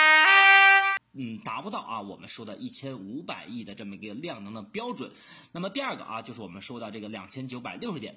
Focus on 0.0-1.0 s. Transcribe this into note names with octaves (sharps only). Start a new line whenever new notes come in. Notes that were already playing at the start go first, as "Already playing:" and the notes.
Already playing: D#4
G4